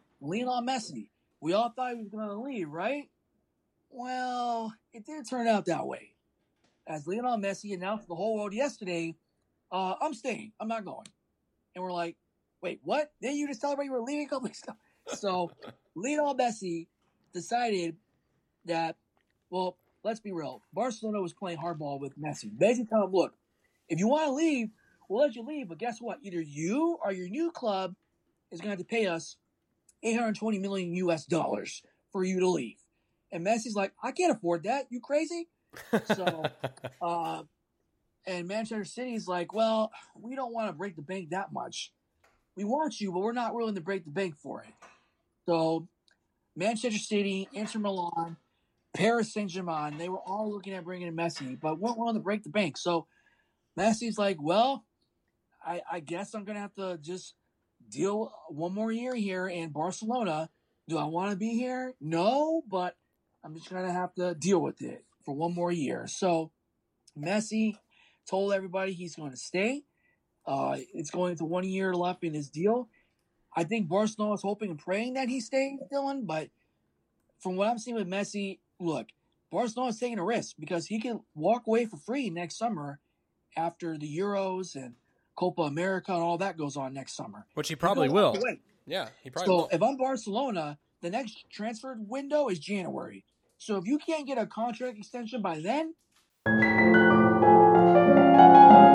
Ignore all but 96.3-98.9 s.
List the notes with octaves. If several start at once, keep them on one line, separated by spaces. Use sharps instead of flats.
A2 G#6
B6
F3 A3 B6
F#6
A2 D6
F3 A3 G#5
F3 F5
D5
G#3 C#4
F5
G#5
F3 F#5
G#5
G#3 C#4 F5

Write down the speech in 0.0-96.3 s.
Lionel Messi. We all thought he was going to leave, right? Well, it didn't turn out that way. As Lionel Messi announced to the whole world yesterday, uh, I'm staying. I'm not going. And we're like, wait, what? Then you just celebrate you were leaving a couple weeks ago. So Lionel Messi decided that, well, let's be real. Barcelona was playing hardball with Messi. Basically tell him, look, if you want to leave, we'll let you leave. But guess what? Either you or your new club is going to have to pay us 820 million US dollars for you to leave. And Messi's like, I can't afford that. You crazy? So, uh, and Manchester City's like, well, we don't want to break the bank that much. We want you, but we're not willing to break the bank for it. So Manchester City, Inter Milan, Paris Saint Germain, they were all looking at bringing in Messi, but weren't willing to break the bank. So Messi's like, well, I, I guess I'm going to have to just deal one more year here in Barcelona. Do I want to be here? No, but I'm just going to have to deal with it for one more year. So Messi told everybody he's going to stay. Uh, it's going to one year left in his deal. I think Barcelona is hoping and praying that he stays, Dylan. But from what I'm seeing with Messi, look, Barcelona is taking a risk because he can walk away for free next summer after the Euros and Copa America and all that goes on next summer. Which he probably he will. Yeah, he probably so will. if I'm Barcelona, the next transfer window is January. So if you can't get a contract extension by then,